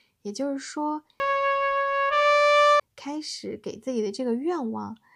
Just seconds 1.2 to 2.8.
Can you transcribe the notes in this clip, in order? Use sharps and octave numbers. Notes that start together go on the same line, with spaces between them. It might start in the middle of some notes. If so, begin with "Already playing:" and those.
Already playing: C#5
D5